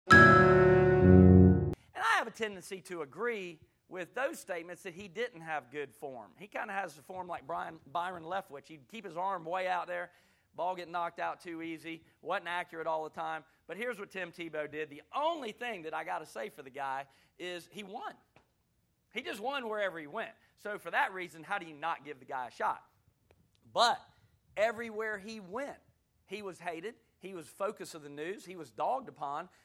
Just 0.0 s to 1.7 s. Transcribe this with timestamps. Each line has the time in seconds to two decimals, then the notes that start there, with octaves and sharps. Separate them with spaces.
0.11 D2 A#2 F#3 E4 E6 G#6
1.01 F#2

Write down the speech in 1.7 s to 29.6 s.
and i have a tendency to agree with those statements that he didn't have good form. He kind of has the form like Brian, Byron Leftwich. He'd keep his arm way out there, ball get knocked out too easy, wasn't accurate all the time. But here's what Tim Tebow did. The only thing that I got to say for the guy is he won. He just won wherever he went. So for that reason, how do you not give the guy a shot? But everywhere he went, he was hated. He was focus of the news. He was dogged upon.